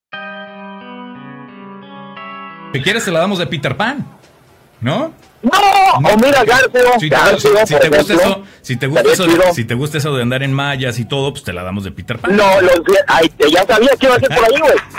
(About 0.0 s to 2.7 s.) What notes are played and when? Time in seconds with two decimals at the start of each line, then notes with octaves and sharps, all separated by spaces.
0.13 G3 D#5 G5
0.47 G3
0.81 B3
1.15 C#3
1.48 G3
1.83 C#4
2.16 G3 C#5 E5
2.50 E3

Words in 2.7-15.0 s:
Si quieres, te la damos de Peter Pan. ¿No? No, o mira García. Si, te, gusta eso, si te gusta eso, si te gusta eso de andar en mallas y todo, pues te la damos de Peter Pan. No, los, ay, ya sabía que iba a ser por ahí, güey.